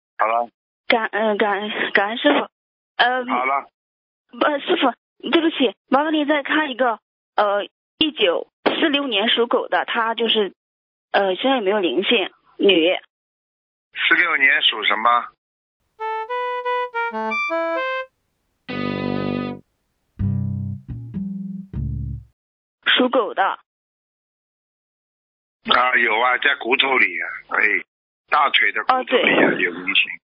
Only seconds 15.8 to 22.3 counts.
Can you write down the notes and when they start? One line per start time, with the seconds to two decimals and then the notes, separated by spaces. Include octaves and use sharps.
16.00 A4
16.29 B4
16.65 B4
16.94 A#4
17.13 A3
17.31 D6
17.50 E4
17.76 C5
18.70 G1 B3
20.19 G2 C3
20.88 A#2 C#4
21.14 F3 G3
21.73 C#2 A2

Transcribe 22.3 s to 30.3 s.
属狗的。啊，有啊，在骨头里，啊哎，大腿的骨头里啊有灵性，